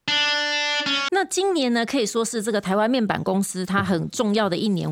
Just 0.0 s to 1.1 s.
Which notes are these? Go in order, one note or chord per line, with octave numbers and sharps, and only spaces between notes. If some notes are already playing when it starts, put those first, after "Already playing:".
D4
C#4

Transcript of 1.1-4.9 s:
那今年呢，可以说是这个台湾面板公司它很重要的一年。